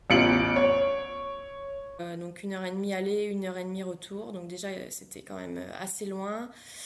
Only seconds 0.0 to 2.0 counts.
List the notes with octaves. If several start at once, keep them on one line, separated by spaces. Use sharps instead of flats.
A1 E2 F4 C#7 D7 F#7
C#5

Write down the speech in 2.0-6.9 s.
donc une heure et demie aller, une heure et demie retour, donc déjà c'était quand même assez loin.